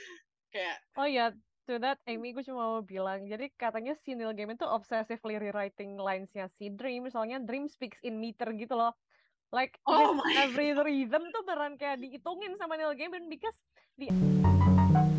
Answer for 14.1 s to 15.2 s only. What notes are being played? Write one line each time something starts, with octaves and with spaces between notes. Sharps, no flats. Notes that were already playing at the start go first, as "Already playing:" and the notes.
Already playing: F#3
D3
F#2 A#5
B5
F#3
A#5
D#3
F#5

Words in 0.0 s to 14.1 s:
kayak Oh ya, to that Amy gue cuma mau bilang, jadi katanya si Neil Gaiman tuh obsessively rewriting lines-nya si Dream, soalnya Dream speaks in meter gitu loh. Like Oh my every rhythm tuh beneran kayak dihitungin sama Neil Gaiman because the